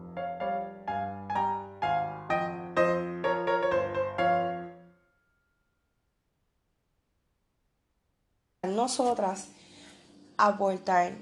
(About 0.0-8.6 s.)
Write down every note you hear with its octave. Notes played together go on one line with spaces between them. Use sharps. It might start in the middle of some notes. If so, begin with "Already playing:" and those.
Already playing: F1 F2
C#5 F5
G3 C#5 F5
G2 F5 G#5
G#5
G3 G5 A#5
G#1 F5 G#5
F2 D#5 G5
F2 C5 D#5
F3 A#4 C#5
A#4 C#5
C#5
G1 C5
C5
F2 C#5 F5